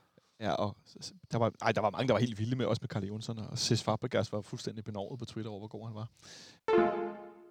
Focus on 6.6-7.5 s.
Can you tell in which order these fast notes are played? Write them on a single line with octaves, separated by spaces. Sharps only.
A4 F4 G#3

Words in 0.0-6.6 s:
Ja, og der var, ej, der var mange, der var helt vilde med, også med Carl Jonsson, og Sis Fabregas var fuldstændig benovet på Twitter over, hvor god han var.